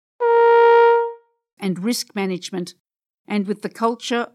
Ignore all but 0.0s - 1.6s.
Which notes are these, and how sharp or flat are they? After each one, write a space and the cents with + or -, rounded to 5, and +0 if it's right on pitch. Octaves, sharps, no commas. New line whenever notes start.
A#4 +5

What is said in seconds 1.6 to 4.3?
and risk management, and with the culture